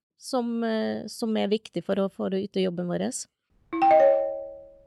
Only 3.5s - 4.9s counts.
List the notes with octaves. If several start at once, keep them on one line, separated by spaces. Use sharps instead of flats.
E4
G5
D#5
C#5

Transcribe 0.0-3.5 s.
som, eh, som er viktig for å, for å yte jobben vår.